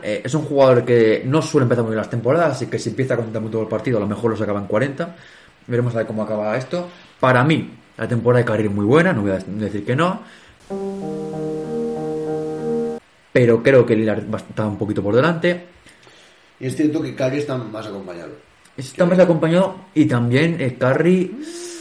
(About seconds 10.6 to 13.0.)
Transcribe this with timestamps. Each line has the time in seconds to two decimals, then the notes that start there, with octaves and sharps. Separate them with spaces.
10.70 G3
11.02 D#3
11.33 D#3
11.64 A#3
11.96 D#3
12.27 D#3
12.58 A#3